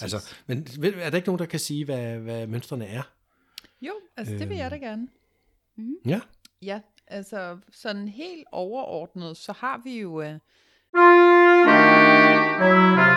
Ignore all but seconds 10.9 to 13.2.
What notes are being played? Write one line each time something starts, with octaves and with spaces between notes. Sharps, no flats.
F4
D#3 A3 D4 F#4 G4
F#3 E4
C3 F4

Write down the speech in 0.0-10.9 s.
Altså, men er der ikke nogen, der kan sige, hvad, hvad mønstrene er? Jo, altså det vil jeg da gerne. Ja. Ja, altså sådan helt overordnet, så har vi jo øh,